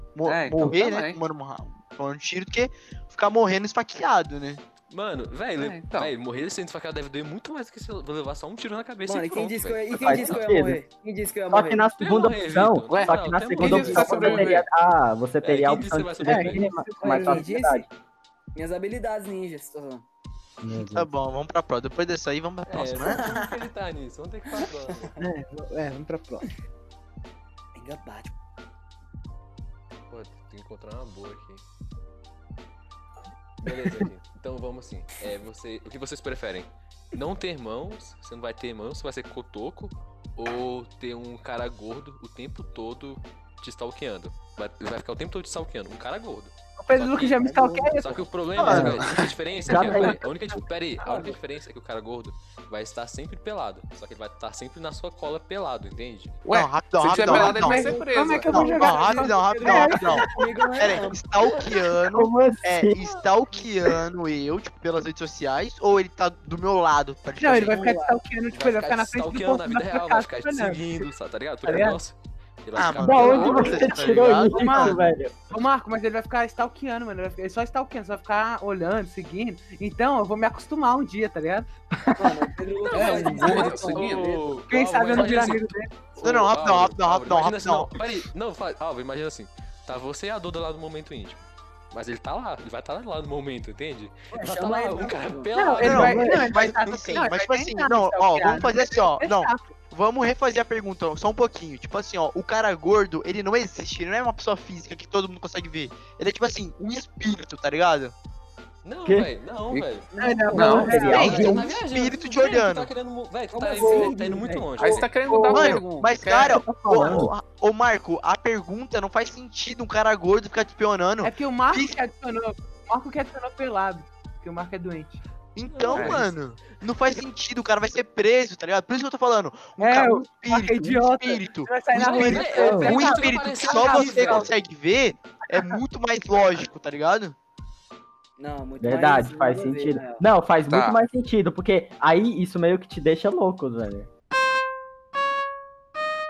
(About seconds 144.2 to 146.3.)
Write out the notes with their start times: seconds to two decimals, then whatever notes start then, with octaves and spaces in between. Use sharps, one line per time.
144.32 C5
145.15 C#5
145.96 D#5